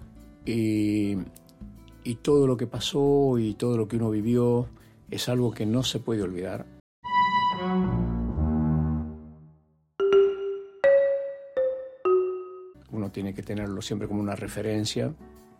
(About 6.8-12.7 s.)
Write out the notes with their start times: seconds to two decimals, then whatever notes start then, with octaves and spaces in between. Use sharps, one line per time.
7.05 B5
7.54 F#3
7.83 A#1
8.31 D#2
10.00 G4
10.13 G4
10.84 C#5
11.57 C5
12.05 F#4